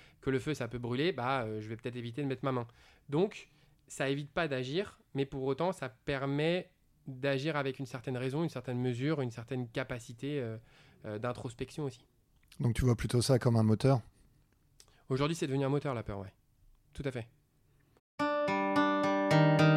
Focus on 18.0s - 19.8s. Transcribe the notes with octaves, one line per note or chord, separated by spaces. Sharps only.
D4
G3
D4
G3
D#3
D#3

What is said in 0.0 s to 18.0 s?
que le feu ça peut brûler, bah, euh, je vais peut-être éviter de mettre ma main. Donc ça évite pas d'agir, mais pour autant ça permet d'agir avec une certaine raison, une certaine mesure, une certaine capacité d'introspection aussi. Donc tu vois plutôt ça comme un moteur? Aujourd'hui c'est devenu un moteur la peur, ouais. Tout à fait.